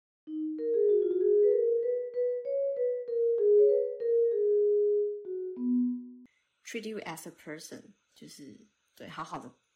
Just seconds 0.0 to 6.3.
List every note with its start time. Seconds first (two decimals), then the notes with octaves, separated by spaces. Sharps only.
0.27 D#4
0.59 A#4
0.74 G#4
0.89 F#4
1.02 F4
1.11 F#4
1.21 G#4
1.43 B4
1.51 A#4
1.83 B4
2.14 B4
2.45 C#5
2.77 B4
3.08 A#4
3.38 G#4
3.59 C#5
3.69 B4
4.00 A#4
4.32 G#4
5.25 F#4
5.57 B3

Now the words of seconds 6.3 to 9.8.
treat you as a person，就是对好好的